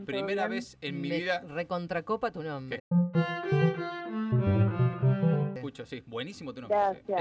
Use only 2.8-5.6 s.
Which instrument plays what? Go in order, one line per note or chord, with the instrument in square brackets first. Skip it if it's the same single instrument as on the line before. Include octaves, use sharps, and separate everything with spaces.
[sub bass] F3
[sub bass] E3 [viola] F4
[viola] G4
[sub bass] D3
E3
[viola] F4
A3
[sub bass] B2
[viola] G3
[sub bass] G2
A2
[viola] F3
[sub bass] B2
[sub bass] C3 [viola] G3
[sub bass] E3
D3